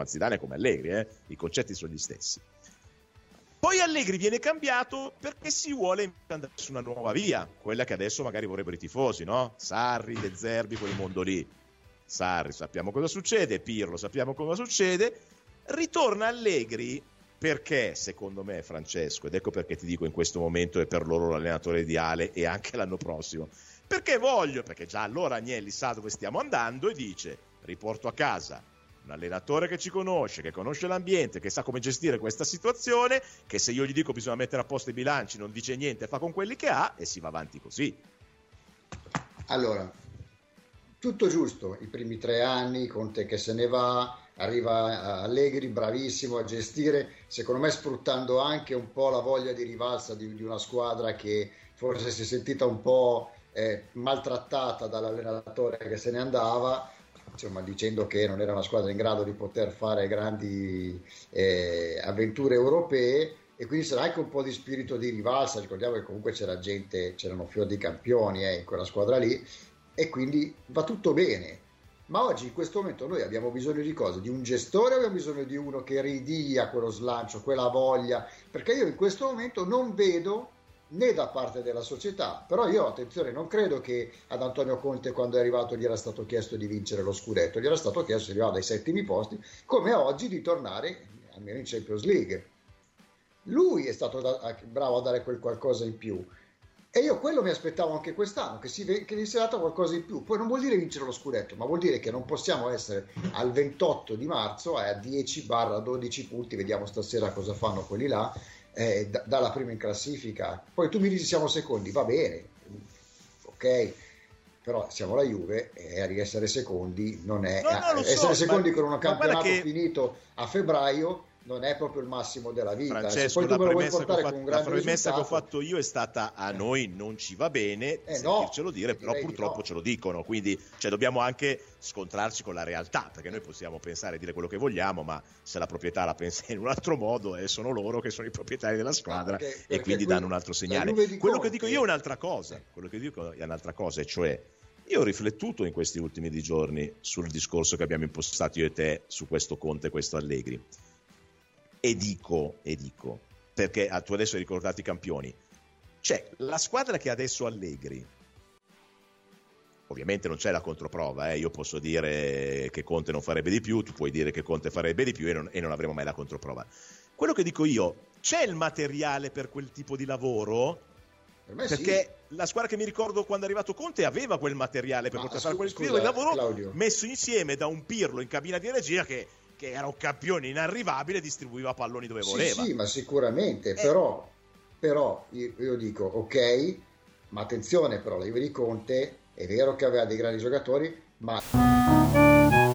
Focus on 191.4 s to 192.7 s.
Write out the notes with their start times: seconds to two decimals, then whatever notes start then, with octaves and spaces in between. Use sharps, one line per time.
191.54 F#1 C2 B2 B3
191.87 D2 A2 D#4
192.12 D4 D5
192.51 B2 G#5